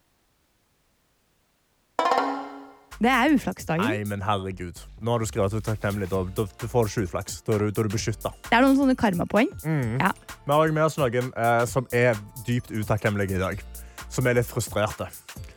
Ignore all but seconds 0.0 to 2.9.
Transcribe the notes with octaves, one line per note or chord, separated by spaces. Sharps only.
E4
F4
C4
C#3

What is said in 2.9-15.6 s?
Det er uflaksdagen. Nei, men herregud. Nå har du skrevet at du er takknemlig. Da, da, da får du ikke uflaks. Da er du, da er du beskytta. Det er noen sånne karmapoeng. Ja. Vi har også med oss noen eh, som er dypt utakknemlige i dag. Som er litt frustrerte.